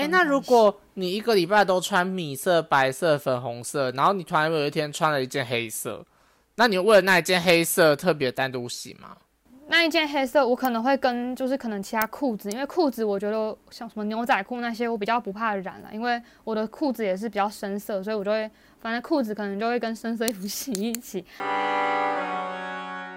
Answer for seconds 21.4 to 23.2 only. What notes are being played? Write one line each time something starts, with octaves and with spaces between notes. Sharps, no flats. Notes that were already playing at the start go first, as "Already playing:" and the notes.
Already playing: C#3 G3 B3 D4
F#3 C#4 F#4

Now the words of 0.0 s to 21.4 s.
哎，那如果你一个礼拜都穿米色、白色、粉红色，然后你突然有一天穿了一件黑色，那你为了那一件黑色特别单独洗吗？那一件黑色，我可能会跟就是可能其他裤子，因为裤子我觉得像什么牛仔裤那些，我比较不怕染了，因为我的裤子也是比较深色，所以我就会反正裤子可能就会跟深色衣服洗一起，